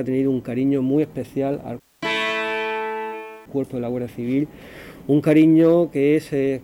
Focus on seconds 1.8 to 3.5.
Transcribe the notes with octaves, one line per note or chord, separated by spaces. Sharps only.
A3 E4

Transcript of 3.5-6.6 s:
cuerpo de la Guardia Civil, un cariño que es, eh,